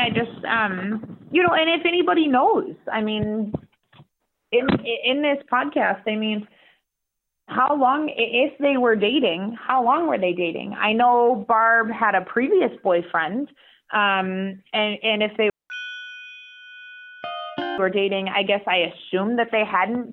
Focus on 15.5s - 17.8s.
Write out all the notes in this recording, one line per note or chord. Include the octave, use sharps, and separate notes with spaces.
F#6 D#7 G7
D#5 F5
D4 F4 G5